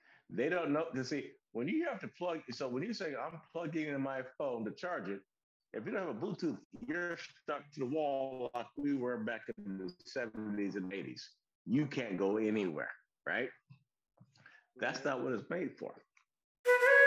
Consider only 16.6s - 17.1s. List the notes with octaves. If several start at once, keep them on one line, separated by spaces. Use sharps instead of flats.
B4
B4
C#5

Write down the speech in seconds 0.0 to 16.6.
they don't know. To see, when you have to plug, so when you say I'm plugging in my phone to charge it, if you don't have a Bluetooth, you're stuck to the wall like we were back in the 70s and 80s. You can't go anywhere, right? That's not what it's made for.